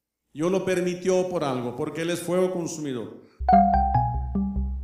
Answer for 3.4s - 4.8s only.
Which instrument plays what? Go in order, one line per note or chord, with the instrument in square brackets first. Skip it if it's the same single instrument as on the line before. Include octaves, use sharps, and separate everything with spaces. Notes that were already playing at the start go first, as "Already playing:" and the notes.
Already playing: [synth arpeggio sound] C2
F#5
G3 F5
C2 G5
B2 G#5
C2
G3
C2